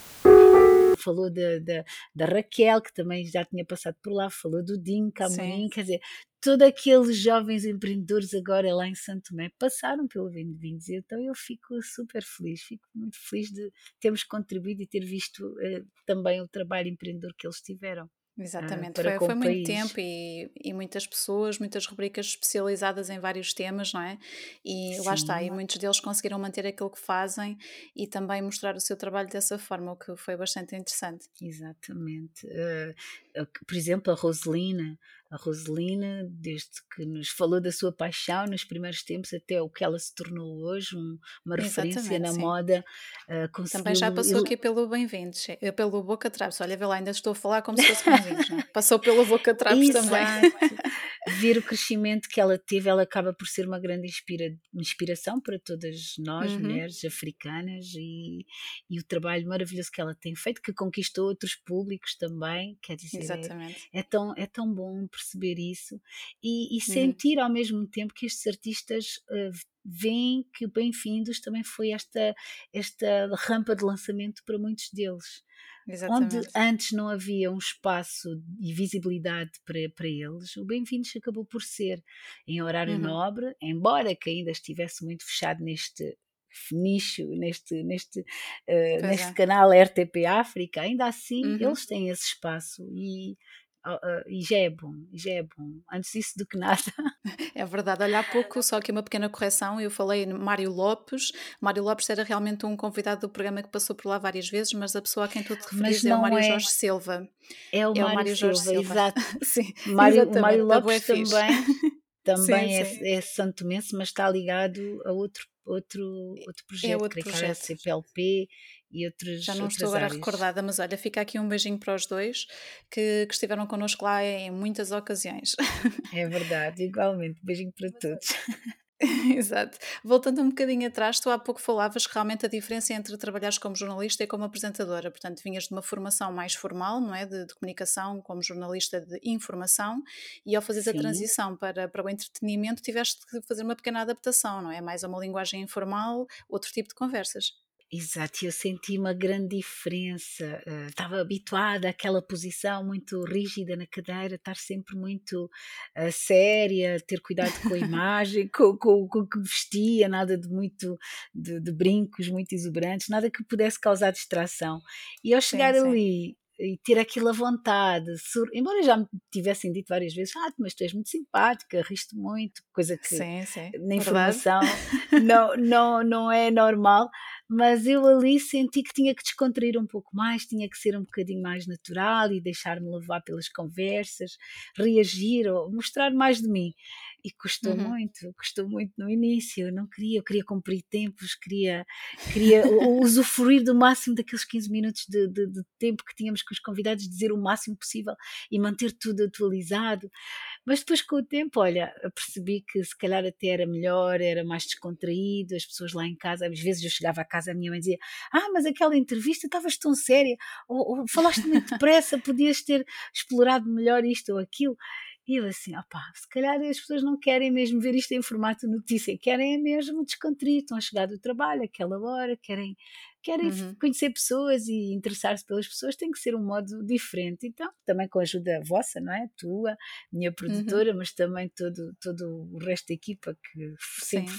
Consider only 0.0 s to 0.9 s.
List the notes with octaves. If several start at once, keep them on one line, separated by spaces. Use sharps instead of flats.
F#4 G#4
G4 A4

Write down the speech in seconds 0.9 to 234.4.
Falou da, da, da, Raquel, que também já tinha passado por lá, falou do Dinho Camorim, quer dizer, todos aqueles jovens empreendedores agora lá em Santo Tomé passaram pelo Vindos, então eu fico super feliz, fico muito feliz de termos contribuído e ter visto uh, também o trabalho empreendedor que eles tiveram. Exatamente, uh, foi, foi muito tempo e, e, muitas pessoas, muitas rubricas especializadas em vários temas, não é? E Sim. lá está, e muitos deles conseguiram manter aquilo que fazem e também mostrar o seu trabalho dessa forma, o que foi bastante interessante. Exatamente. Uh, por exemplo, a Roselina, a Roselina, desde que nos falou da sua paixão nos primeiros tempos até o que ela se tornou hoje, um, uma referência na sim. moda. Uh, Também já passou aqui pelo Bem-vindos, eh, pelo Boca Trapos. Olha, vê lá, ainda estou a falar como se fosse bem-vindos. É? Passou pelo Boca Trapos também. Ver o crescimento que ela teve, ela acaba por ser uma grande inspira, inspiração para todas nós, uhum. mulheres africanas, e, e o trabalho maravilhoso que ela tem feito, que conquistou outros públicos também. Quer dizer, é, Exatamente. É, tão, é tão bom perceber isso e, e uhum. sentir ao mesmo tempo que estes artistas uh, veem que o Bem-vindos também foi esta, esta rampa de lançamento para muitos deles. Exatamente. Onde antes não havia um espaço e visibilidade para, para eles, o Bem-vindos acabou por ser em horário uhum. nobre, embora que ainda estivesse muito fechado neste nicho, neste, neste, uh, neste é. canal RTP África, ainda assim uhum. eles têm esse espaço e Uh, e já é bom, já é bom. Antes disso do que nada. É verdade. Olha, há pouco, só aqui uma pequena correção, eu falei Mário Lopes. Mário Lopes era realmente um convidado do programa que passou por lá várias vezes, mas a pessoa a quem tu te referiste é o Mário é... Jorge Silva. É o, é Mário, Mário Silva, Jorge Silva, exato. sim, Mário, Mário Lopes também, também sim, é, é santomense, mas está ligado a outro outro, outro projeto, é outro projeto. CPLP e outros Já não estou agora áreas. recordada, mas olha, fica aqui um beijinho para os dois que, que estiveram connosco lá em muitas ocasiões. É verdade, igualmente. Beijinho para todos. Exato. Voltando um bocadinho atrás, tu há pouco falavas que realmente a diferença entre trabalhares como jornalista e como apresentadora. Portanto, vinhas de uma formação mais formal, não é? De, de comunicação, como jornalista de informação, e ao fazeres a transição para, para o entretenimento, tiveste que fazer uma pequena adaptação, não é? Mais a uma linguagem informal, outro tipo de conversas. Exato, eu senti uma grande diferença. Uh, estava habituada àquela posição muito rígida na cadeira, estar sempre muito uh, séria, ter cuidado com a imagem, com, com, com, o que vestia, nada de muito de, de, brincos muito exuberantes, nada que pudesse causar distração. E ao chegar sim, ali e ter aquilo à vontade. Embora já me tivessem dito várias vezes, ah, mas tu és muito simpática, riste muito, coisa que sim, sim. na informação não, não, não é normal, mas eu ali senti que tinha que descontrair um pouco mais, tinha que ser um bocadinho mais natural e deixar-me levar pelas conversas, reagir ou mostrar mais de mim. E custou uhum. muito, custou muito no início. Eu não queria, eu queria cumprir tempos, queria, queria usufruir do máximo daqueles 15 minutos de, de, de, tempo que tínhamos com os convidados, dizer o máximo possível e manter tudo atualizado. Mas depois, com o tempo, olha, percebi que se calhar até era melhor, era mais descontraído, as pessoas lá em casa, às vezes eu chegava a casa, a minha mãe dizia: Ah, mas aquela entrevista estavas tão séria, ou, ou falaste muito depressa, podias ter explorado melhor isto ou aquilo. E eu assim, opá, se calhar as pessoas não querem mesmo ver isto em formato notícia, querem mesmo descontrair, estão a chegar do trabalho aquela hora, querem, querem uhum. conhecer pessoas e interessar-se pelas pessoas, tem que ser um modo diferente. Então, também com a ajuda vossa, não é? Tua, minha uhum. produtora, uhum. mas também todo, todo o resto da equipa que sempre Sim.